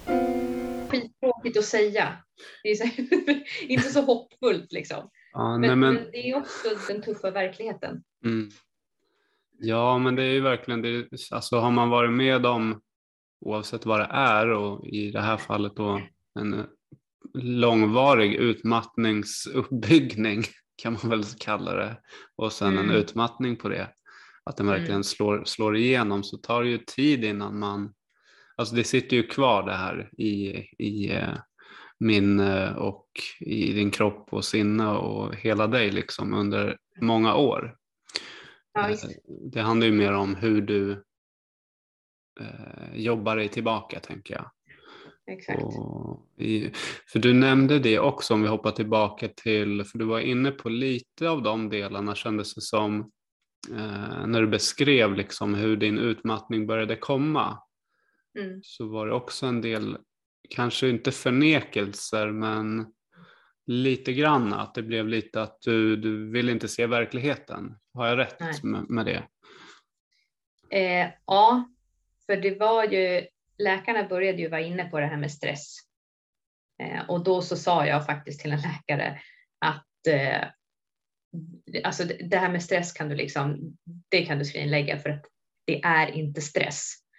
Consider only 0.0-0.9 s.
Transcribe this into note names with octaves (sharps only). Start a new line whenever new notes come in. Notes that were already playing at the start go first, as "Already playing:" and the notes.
B3 C4 F4 F5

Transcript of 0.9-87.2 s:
skittråkigt att säga. Det är så, inte så hoppfullt liksom. Ja, Men, nej, men, men det är också den tuffa verkligheten. mm. ja, men det är ju verkligen det. Alltså har man varit med om, oavsett vad det är och i det här fallet då en långvarig utmattningsuppbyggning kan man väl kalla det och sen en Mm. utmattning på det. Att den verkligen Mm. slår, slår igenom så tar det ju tid innan man, alltså det sitter ju kvar det här i, i eh, minne och i din kropp och sinne och hela dig liksom under många år. Ja, Eh. Det handlar ju mer om hur du eh, jobbar dig tillbaka tänker jag. Exakt. I, för du nämnde det också om vi hoppar tillbaka till, för du var inne på lite av de delarna kändes det som eh, när du beskrev liksom hur din utmattning började komma Mm. så var det också en del, kanske inte förnekelser men lite grann att det blev lite att du, du vill inte se verkligheten. Har jag rätt med, med det? Eh, ja, för det var ju, läkarna började ju vara inne på det här med stress. Eh, och då så sa jag faktiskt till en läkare att eh, alltså det det här med stress kan du liksom, det kan du skrinlägga för att det är inte stress.